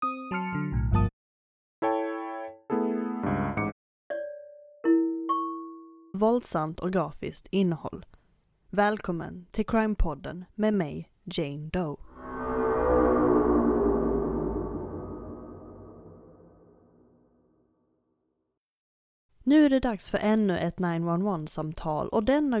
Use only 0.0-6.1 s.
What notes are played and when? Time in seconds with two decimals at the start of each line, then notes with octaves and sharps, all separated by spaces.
0.02 C4 D#6
0.31 F#3 A5 C6 F6 C#7
0.53 D3 F#3
0.72 B1 A2
0.91 G1 G2 F3 A#3 A5 D#6
1.82 E4 A4 C#5 G5 A5
2.70 A3 B3 E4 G#4 A4
3.23 C#2 G2
3.56 A1 G#2 D6 C#7
4.10 C#5 D5
4.84 E4 A#4
5.29 C#6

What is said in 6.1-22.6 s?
våldsamt och grafiskt innehåll. Välkommen till Crime-podden med mig, Jane Doe. Nu är det dags för ännu ett 911-samtal och denna